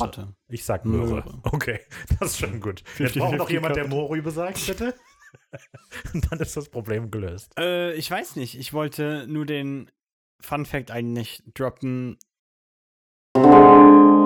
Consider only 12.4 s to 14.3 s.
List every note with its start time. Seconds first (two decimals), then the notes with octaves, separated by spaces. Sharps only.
13.35 C3
13.44 D3
13.52 G#3